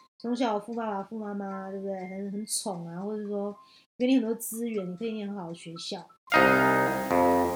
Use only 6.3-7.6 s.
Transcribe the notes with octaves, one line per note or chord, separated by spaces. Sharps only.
C2 D#4 F5
F2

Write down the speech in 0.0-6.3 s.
从小富爸爸、富妈妈，对不对？很很宠啊，或者说给你很多资源，你可以念很好的学校，